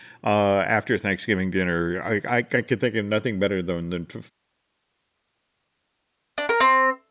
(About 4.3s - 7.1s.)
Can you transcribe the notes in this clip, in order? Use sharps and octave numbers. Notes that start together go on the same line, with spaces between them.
D4
A#4
C4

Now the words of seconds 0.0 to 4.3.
uh, after Thanksgiving dinner, I, I, I could think of nothing better than, than